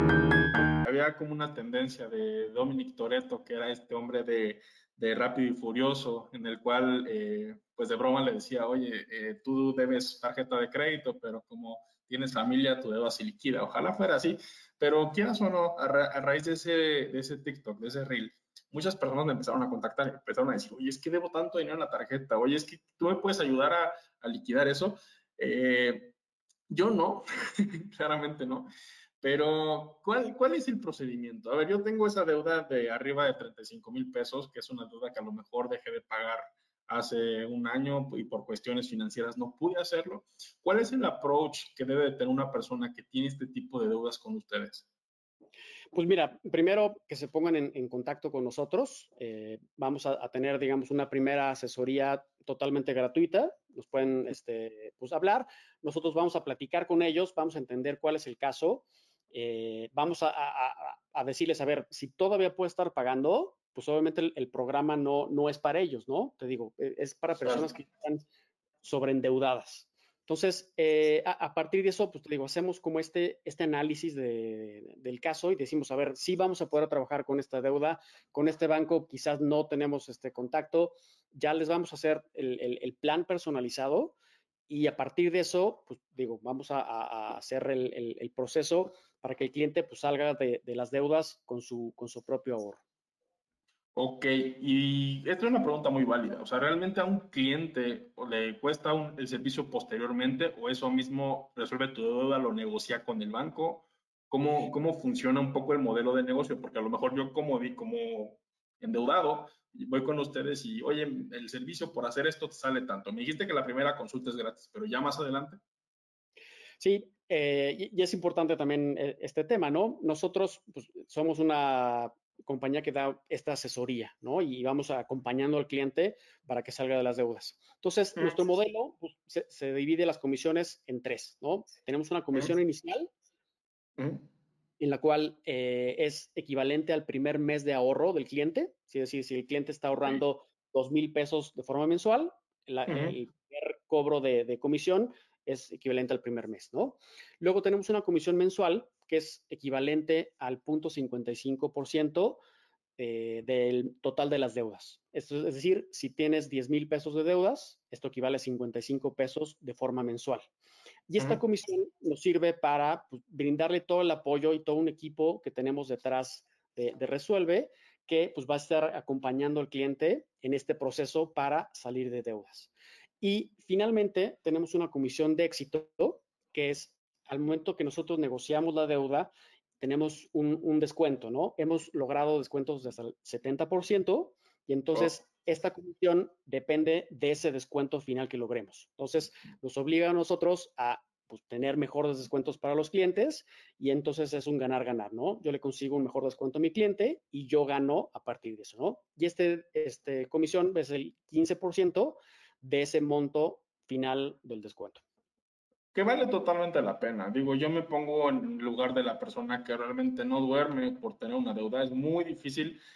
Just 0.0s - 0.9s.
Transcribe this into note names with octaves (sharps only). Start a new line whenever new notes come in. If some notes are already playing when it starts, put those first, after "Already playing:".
Already playing: D#2 C#3 E3
G6
G#6
D#2 D#3 G6